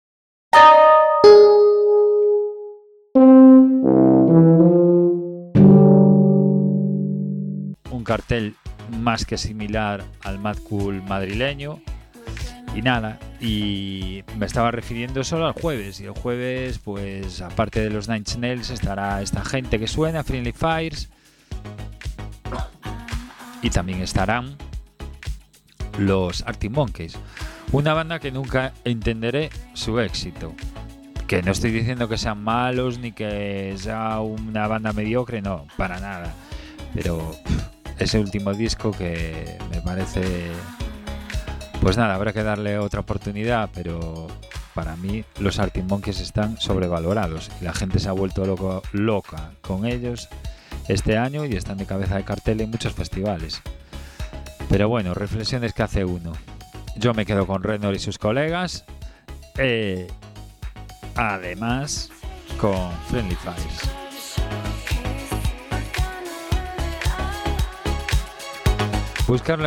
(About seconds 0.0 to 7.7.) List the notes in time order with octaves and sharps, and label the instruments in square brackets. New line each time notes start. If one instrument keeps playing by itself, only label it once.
[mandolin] D5 D#5 A#5
[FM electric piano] G#4
[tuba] C4
C2
E3
F3
[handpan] D3 F#3 G3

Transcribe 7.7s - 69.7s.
un cartel más que similar al Mad Cool madrileño. Y nada, y me estaba refiriendo solo al jueves. Y el jueves, pues aparte de los Nine Nails, estará esta gente que suena, Friendly Fires. Y también estarán los Arctic Monkeys. Una banda que nunca entenderé su éxito. Que no estoy diciendo que sean malos ni que sea una banda mediocre, no, para nada. Pero ese último disco que me parece pues nada, habrá que darle otra oportunidad, pero para mí los Arctic Monkeys están sobrevalorados y la gente se ha vuelto loca con ellos este año y están de cabeza de cartel en muchos festivales. Pero bueno, reflexiones que hace uno. Yo me quedo con Renor y sus colegas. eh, además, con Friendly Fires. Buscarlo